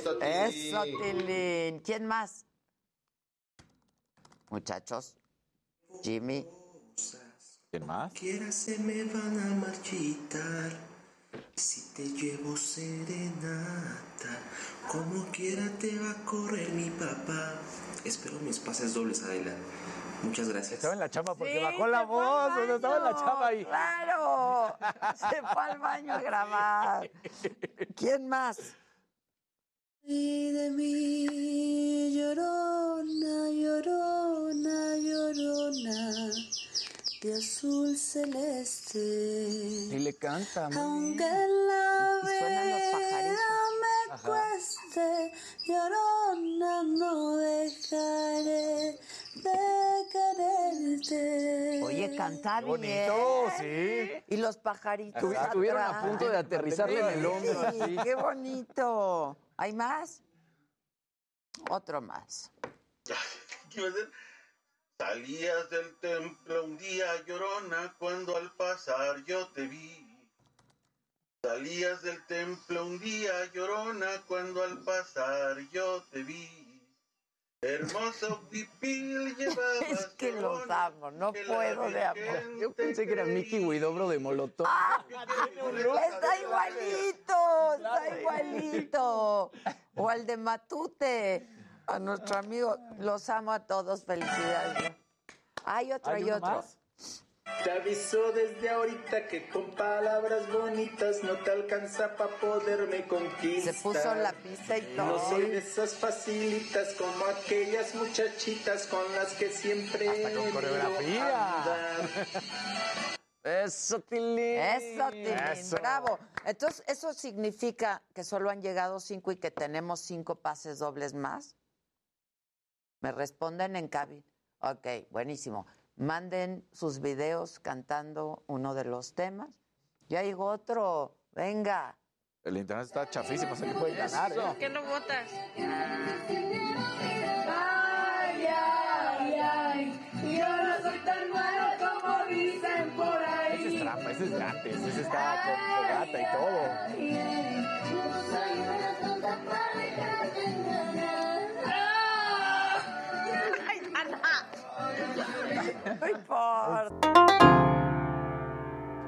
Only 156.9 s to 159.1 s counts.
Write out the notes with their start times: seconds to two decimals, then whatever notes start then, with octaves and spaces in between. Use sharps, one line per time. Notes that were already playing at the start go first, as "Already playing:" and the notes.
Already playing: F1
157.03 D#4
157.15 F4
157.28 G4
157.40 D2 C3 F3 F4 G#4